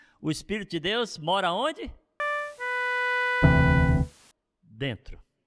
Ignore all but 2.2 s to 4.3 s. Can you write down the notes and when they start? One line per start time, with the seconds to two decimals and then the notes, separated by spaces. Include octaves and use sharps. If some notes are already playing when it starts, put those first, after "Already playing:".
Already playing: D5
2.60 B4
3.42 E1 D2 C3 E3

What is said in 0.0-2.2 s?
o Espírito de Deus mora onde?